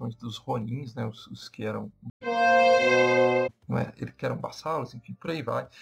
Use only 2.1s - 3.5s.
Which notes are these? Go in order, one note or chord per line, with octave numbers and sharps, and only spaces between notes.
A#3 C5
B2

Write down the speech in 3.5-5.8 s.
não é, que eram vassalos, enfim, por aí vai.